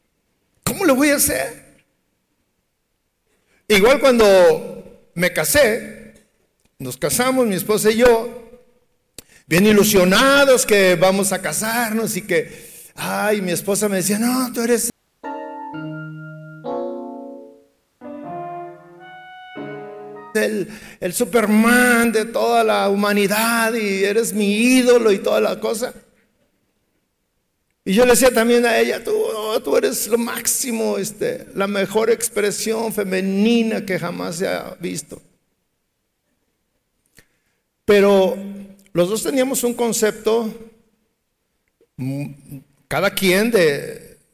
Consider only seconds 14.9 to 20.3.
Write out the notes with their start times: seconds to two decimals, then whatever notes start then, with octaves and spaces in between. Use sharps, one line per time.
15.24 C#4 D#4 A#4 A5 A#5
15.73 D#3 D#4 F6
16.64 B3 C#4 F4 A4
18.01 B3 D4
18.23 D#3 F3 F4
18.98 F#5
19.55 D3 G#3 E4
20.16 A#5 D#6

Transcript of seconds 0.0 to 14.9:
¿Cómo lo voy a hacer? Igual cuando me casé, nos casamos, mi esposa y yo, bien ilusionados que vamos a casarnos y que Ay, mi esposa me decía, no, tú eres